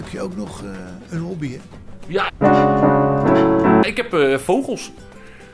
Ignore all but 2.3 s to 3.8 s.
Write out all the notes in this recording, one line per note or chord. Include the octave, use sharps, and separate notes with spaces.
C#3 G#3 D4 F#4
C#3 G#3 D4 F#4
A2 F#3 A3 C#4 E4
A2 F#3 A3 C#4 E4